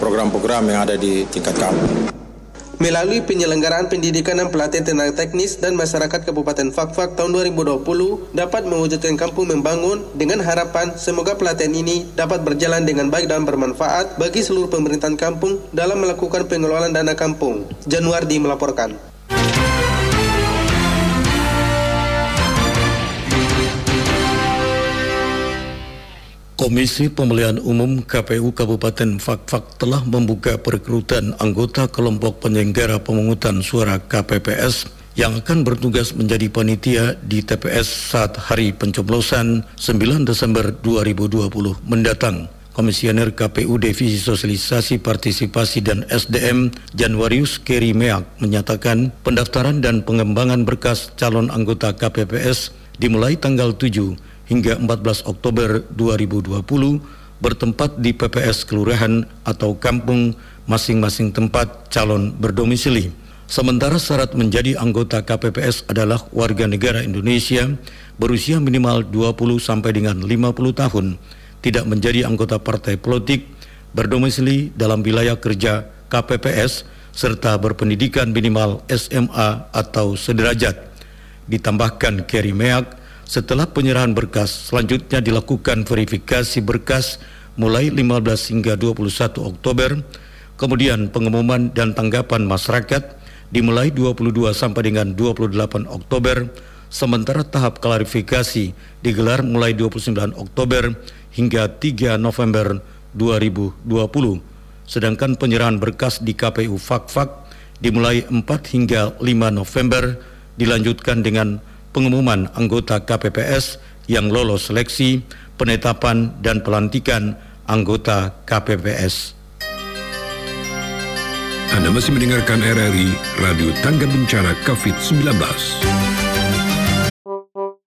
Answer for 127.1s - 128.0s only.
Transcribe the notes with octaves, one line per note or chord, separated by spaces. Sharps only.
G3
G3